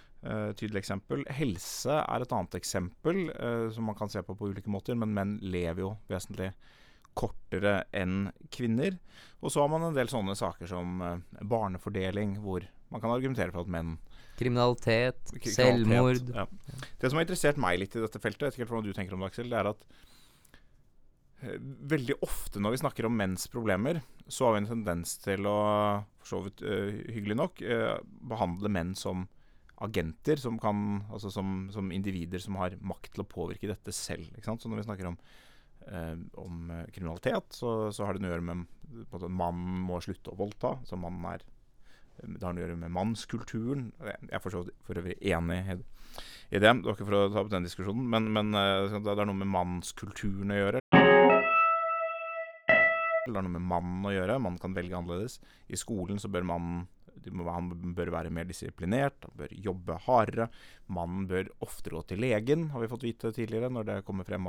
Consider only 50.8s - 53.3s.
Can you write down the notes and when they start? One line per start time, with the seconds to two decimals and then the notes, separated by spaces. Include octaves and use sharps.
50.93 F#3 C4 G#4 F#5 A#5
51.30 E5
52.69 E5